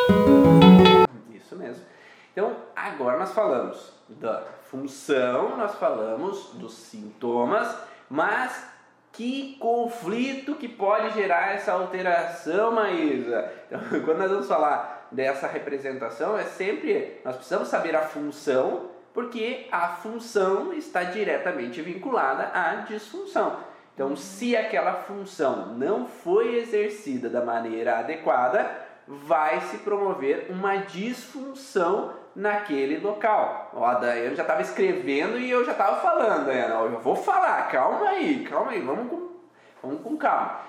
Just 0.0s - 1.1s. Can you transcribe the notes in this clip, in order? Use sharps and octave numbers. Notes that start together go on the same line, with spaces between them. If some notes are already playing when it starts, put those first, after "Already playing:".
Already playing: B4
G#3
C#4
E3
F#3 A4
F#4
A4